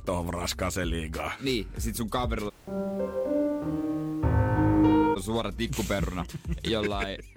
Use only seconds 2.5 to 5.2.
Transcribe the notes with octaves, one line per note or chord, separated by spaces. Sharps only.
G3
C5
D4
D#3
G#1
G#2
A#4